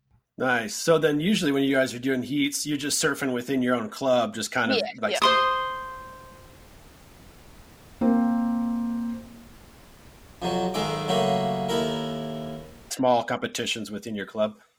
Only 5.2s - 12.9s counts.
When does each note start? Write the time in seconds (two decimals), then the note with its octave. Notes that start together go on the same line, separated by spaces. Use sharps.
5.22 C5 C6 D#6
8.01 A#3 C4
10.42 F2 C3 F#3
10.74 B1 G#2 D#3 G#3 A4 D6
11.08 C#3 F#3 G3 A3 A#3
11.69 D#2 E4 A4 A#4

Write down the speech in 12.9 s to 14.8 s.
small competitions within your club.